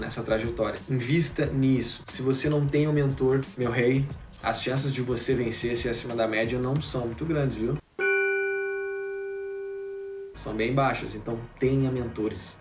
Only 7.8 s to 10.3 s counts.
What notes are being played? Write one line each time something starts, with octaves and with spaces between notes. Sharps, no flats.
G4 F#6 D7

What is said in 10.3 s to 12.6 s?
São bem baixas. Então tenha mentores.